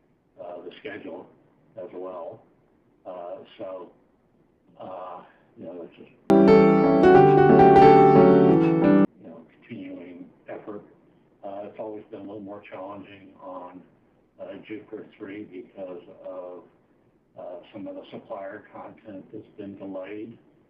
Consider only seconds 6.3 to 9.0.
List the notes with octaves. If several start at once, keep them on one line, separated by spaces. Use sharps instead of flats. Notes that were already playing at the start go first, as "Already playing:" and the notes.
Already playing: E3 G3 C#4 E4 G4
E3 A4
G3 C#4 E4
F#4
D3 G4
F#4
F#3 A3 C#4
G4
G4
D3 A4
F#3 A3 C#4
E3
G3 D4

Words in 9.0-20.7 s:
a continuing effort. It's always been a little more challenging on Jupiter 3 because of Uh, some of the supplier content that's been delayed,